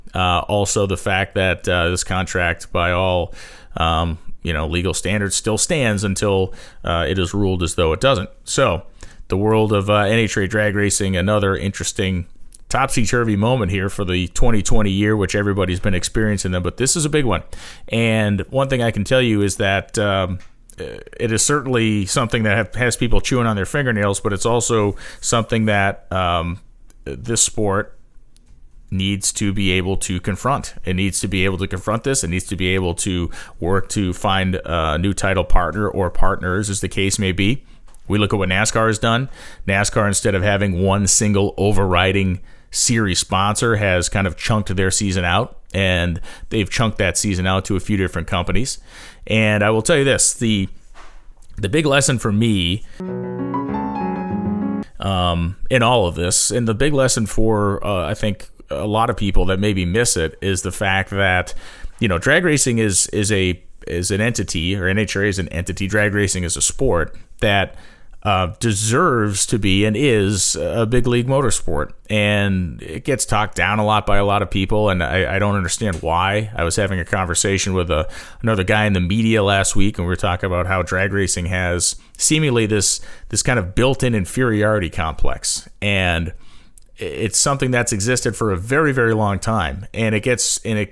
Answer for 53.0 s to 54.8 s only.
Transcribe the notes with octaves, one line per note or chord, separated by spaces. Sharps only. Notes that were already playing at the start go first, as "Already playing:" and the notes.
Already playing: F#3
B2
B2
C#4
C#3 B5
C#2
A5
C#4
G#5
F#3
F#3 G#5
G#2
G#2
C#4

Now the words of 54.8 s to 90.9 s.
um, in all of this, and the big lesson for uh, I think a lot of people that maybe miss it is the fact that you know drag racing is is a is an entity or NHRA is an entity. Drag racing is a sport that uh, deserves to be and is a big league motorsport. And it gets talked down a lot by a lot of people, and I, I don't understand why. I was having a conversation with a, another guy in the media last week, and we were talking about how drag racing has seemingly this this kind of built-in inferiority complex, and it's something that's existed for a very very long time and it gets and it